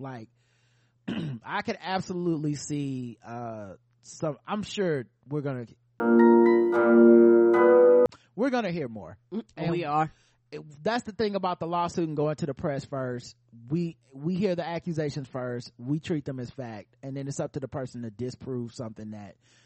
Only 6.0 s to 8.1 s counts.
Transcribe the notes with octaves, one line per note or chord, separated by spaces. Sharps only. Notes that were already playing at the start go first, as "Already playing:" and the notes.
Already playing: G2 A#2 A#3
A#5
B5
A#2 G3 A#3
B2 G3 B3 B4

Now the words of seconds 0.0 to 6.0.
Like, I could absolutely see, uh, some, I'm sure we're gonna,